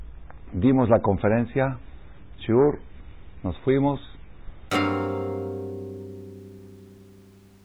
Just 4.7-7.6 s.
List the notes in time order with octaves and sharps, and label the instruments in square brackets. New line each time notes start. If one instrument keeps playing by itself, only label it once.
[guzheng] G2 F#3 A#3 C4 F5